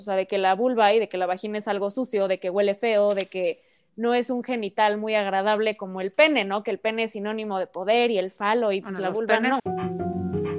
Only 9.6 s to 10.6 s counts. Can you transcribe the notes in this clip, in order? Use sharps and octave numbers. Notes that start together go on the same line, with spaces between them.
F3 F#4 F#5
F3
F#2 F4 F5
F#2
D#3 G#4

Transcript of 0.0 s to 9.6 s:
sea, de que la vulva y de que la vagina es algo sucio, de que huele feo, de que no es un genital muy agradable como el pene, ¿no? Que el pene es sinónimo de poder y el falo y pues Bueno, la los vulva penes no.